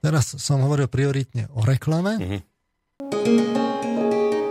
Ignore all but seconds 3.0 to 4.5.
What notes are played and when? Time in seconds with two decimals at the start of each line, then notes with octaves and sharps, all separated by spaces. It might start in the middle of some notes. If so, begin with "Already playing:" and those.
Already playing: C#4
3.12 G#3 G#4 D#5
3.25 A#3
3.38 G#3
3.55 C4 C#4
3.82 A#3
3.97 G#4 D#5
4.11 G4
4.32 D#4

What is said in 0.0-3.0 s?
Teraz som hovoril prioritne o reklame. E,